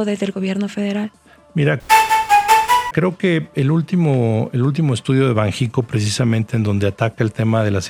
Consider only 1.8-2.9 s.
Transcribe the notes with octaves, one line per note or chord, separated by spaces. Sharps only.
A5
A5
G#5
A5
B5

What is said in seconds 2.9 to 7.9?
creo que el último, el último estudio de Banjico, precisamente en donde ataca el tema de las